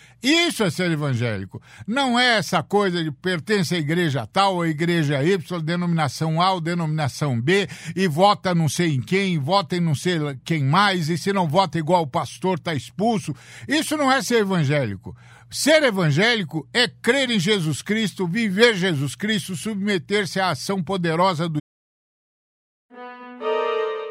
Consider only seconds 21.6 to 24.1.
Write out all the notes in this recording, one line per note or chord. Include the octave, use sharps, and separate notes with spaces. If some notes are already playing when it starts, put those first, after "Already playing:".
B3
A4 A#4 C5 D5 D#5 A#5